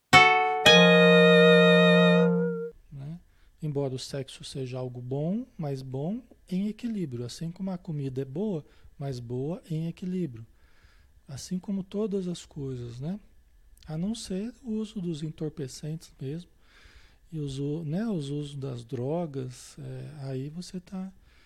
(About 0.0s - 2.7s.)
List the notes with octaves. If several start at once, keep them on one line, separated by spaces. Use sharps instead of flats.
F#4 A4
F3 A#4 D#5 G#5